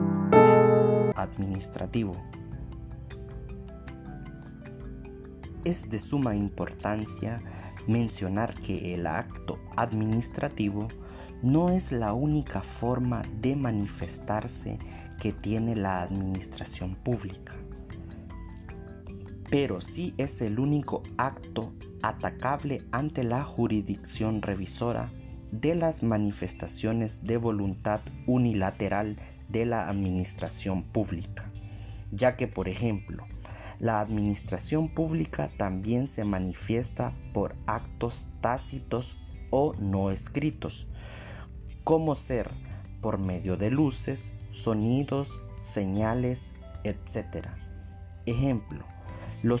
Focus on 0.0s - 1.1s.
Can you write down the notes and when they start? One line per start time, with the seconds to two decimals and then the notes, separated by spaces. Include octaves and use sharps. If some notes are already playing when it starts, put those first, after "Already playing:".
Already playing: G2 E3 G3
0.32 B2 G#3 A4